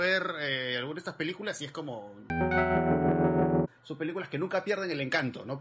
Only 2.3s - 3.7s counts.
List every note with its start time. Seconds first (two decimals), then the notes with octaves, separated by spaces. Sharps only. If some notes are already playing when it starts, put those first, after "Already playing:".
Already playing: E2 G5
2.41 F#3
2.51 F#5
2.57 F#3 E5
2.74 E2
2.91 D3
3.07 E2
3.24 F#3
3.40 E2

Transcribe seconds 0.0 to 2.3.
a ver eh, algunas de estas películas y es como,